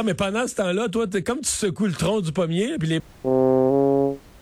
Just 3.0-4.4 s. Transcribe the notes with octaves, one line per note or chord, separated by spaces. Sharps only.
C3
C#3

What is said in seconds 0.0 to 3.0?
Mais pendant ce temps-là, toi, t'es comme tu secoues le tronc du pommier, puis les